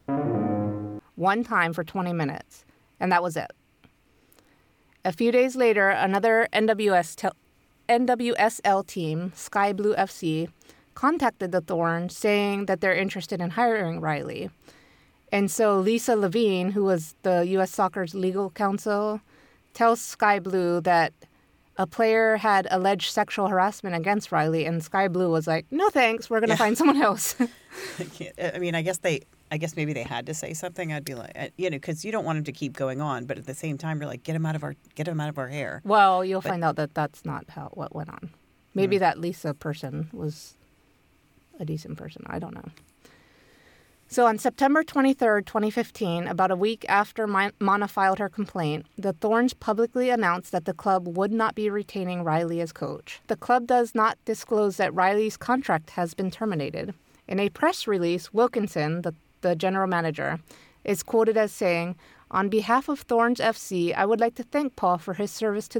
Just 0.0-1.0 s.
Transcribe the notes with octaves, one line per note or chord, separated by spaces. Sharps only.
C#3
D3
A#2
G#2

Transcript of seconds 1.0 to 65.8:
one time for 20 minutes, and that was it. A few days later, another NWS tel- NWSL team, Sky Blue FC, contacted the Thorns saying that they're interested in hiring Riley. And so Lisa Levine, who was the U.S. Soccer's legal counsel, tells Sky Blue that a player had alleged sexual harassment against Riley, and Sky Blue was like, "No thanks, we're going to Yeah. find someone else." I I mean, I guess they. I guess maybe they had to say something. I'd be like, you know, because you don't want him to keep going on, but at the same time, you're like, get him out of our, get him out of our hair. well, you'll But- find out that that's not how what went on. Maybe hmm. that Lisa person was a decent person. I don't know. So on September 23rd, 2015, about a week after Mana filed her complaint, the Thorns publicly announced that the club would not be retaining Riley as coach. The club does not disclose that Riley's contract has been terminated. In a press release, Wilkinson, the, the general manager, is quoted as saying, On behalf of Thorns FC, I would like to thank Paul for his service to